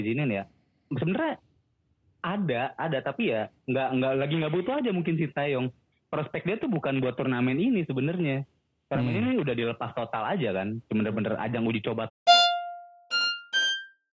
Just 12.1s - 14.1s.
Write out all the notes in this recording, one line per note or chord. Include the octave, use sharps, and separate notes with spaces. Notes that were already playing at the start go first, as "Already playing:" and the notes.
F5
F6
G6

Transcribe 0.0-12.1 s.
diizinin ya. Sebenarnya ada, ada tapi ya nggak nggak lagi nggak butuh aja mungkin si Tayong. Prospek dia tuh bukan buat turnamen ini sebenarnya. Sekarang Hmm. ini udah dilepas total aja kan. Bener-bener ajang uji coba